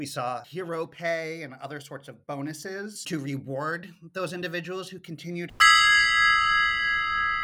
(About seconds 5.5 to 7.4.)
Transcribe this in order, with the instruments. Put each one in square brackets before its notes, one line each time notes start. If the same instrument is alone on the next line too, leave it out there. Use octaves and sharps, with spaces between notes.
[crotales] D#6 E6 G#6 B6 C7 F#7